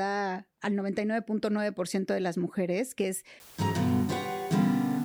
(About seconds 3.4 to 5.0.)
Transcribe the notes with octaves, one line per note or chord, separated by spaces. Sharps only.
G#2 F#3 A3 C#4 G#4 A#5
G2 B2 D3 F#3
F4 G4 B4 C#5 E5 F#5
B2 D3 G3 A#3 B3 C#4